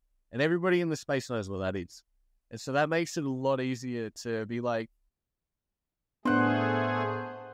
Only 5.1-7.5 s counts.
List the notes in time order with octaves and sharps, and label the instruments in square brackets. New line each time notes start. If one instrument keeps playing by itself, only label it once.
[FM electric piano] A2 D4 [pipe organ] A3 G#4 [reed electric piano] B3 [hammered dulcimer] C5 F#5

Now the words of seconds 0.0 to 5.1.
And everybody in the space knows what that is. And so that makes it a lot easier to be like,